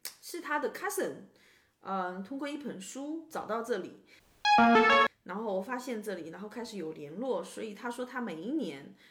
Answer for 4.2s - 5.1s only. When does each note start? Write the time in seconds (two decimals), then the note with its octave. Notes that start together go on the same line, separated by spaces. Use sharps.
4.45 G#5
4.58 A#3
4.75 A4
4.90 C#5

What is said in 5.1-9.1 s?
然后发现这里，然后开始有联络，所以他说他每一年